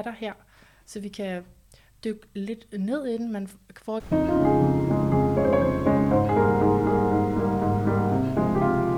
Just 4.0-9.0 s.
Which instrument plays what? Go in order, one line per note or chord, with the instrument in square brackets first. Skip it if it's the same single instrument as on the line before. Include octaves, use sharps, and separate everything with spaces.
[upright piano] F2 D#4
F4
C#3
G#3 G#4
F2
C#3 G#3
F2 G#4
C#3 G#3 C#5
C5
C#5
F2 C5
C#3 G#3 C#5
G#2 C5
G#4
G3 A#3 A#4
G#2 G#4
G3 A#3 G#4
G#2
G3 A#3
G#2
G3 A#3
C3
F3 G#3
G4
C3 F4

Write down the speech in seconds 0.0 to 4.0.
dig her, så vi kan dykke lidt ned i den. Man får